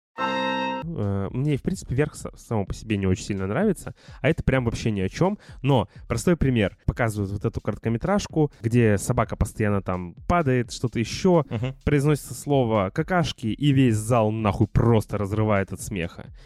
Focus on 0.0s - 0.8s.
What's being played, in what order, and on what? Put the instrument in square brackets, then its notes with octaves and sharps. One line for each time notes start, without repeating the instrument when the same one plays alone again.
[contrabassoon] C2 [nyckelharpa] C5 [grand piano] A5 C6 E6 [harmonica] A#5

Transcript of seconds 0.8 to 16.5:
Э, мне, в принципе, «Вверх» само по себе не очень сильно нравится, а это прям вообще ни о чем. Но простой пример. Показывают вот эту короткометражку, где собака постоянно там падает, что-то еще, угу. произносится слово какашки, и весь зал нахуй просто разрывает от смеха.